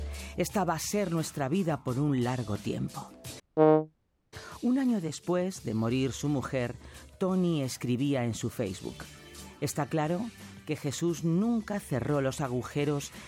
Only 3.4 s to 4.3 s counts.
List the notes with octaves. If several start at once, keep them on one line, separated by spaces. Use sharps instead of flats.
D#3